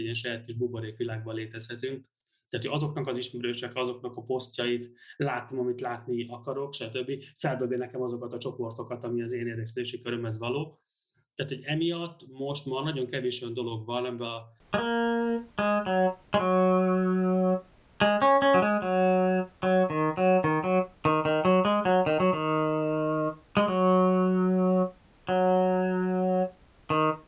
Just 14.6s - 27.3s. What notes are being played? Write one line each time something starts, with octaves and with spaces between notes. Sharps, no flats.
G#3
A#3
G#3
F#3
G#3
F#3
G#3
C#4
C#4
F#3
G#3
F#3
F#3
D#3
F#3
D#3
F#3
D#3
D#3
F#3
G#3
F#3
D#3
F#3
D#3
G#3
F#3
F#3
D#3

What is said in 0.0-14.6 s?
egy ilyen saját kis buborékvilágban létezhetünk. Tehát, hogy azoknak az ismerősek, azoknak a posztjait látom, amit látni akarok, stb. Feldobja nekem azokat a csoportokat, ami az én érdeklődési körömhez való. Tehát, hogy emiatt most már nagyon kevés olyan dolog van, amiben a